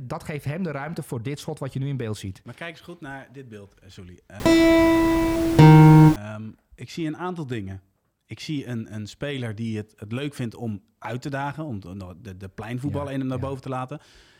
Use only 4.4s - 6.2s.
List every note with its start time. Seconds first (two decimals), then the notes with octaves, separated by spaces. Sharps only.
4.46 E4
5.59 D#3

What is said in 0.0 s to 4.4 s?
dat geeft hem de ruimte voor dit schot wat je nu in beeld ziet. Maar kijk eens goed naar dit beeld, Sully.